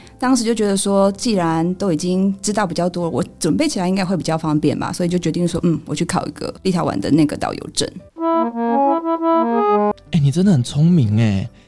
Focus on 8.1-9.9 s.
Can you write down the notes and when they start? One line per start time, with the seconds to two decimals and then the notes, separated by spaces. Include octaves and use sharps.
8.19 E4
8.35 A#3
8.52 A#3
8.69 C#4
8.85 E4
9.01 E4
9.18 E4
9.35 A#3
9.52 G#4
9.68 G#3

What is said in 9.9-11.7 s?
哎、你真的很聪明哎！